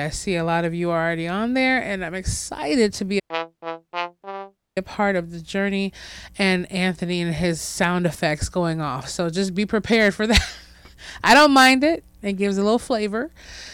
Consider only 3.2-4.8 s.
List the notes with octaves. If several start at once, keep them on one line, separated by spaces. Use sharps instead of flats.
E3
E3
F3
G3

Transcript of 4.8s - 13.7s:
a part of the journey and Anthony and his sound effects going off. So just be prepared for that. I don't mind it, it gives a little flavor.